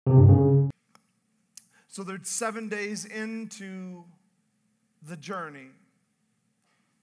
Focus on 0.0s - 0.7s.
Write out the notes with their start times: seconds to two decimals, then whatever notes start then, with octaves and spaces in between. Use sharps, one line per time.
0.07 C3
0.18 G2
0.29 C#3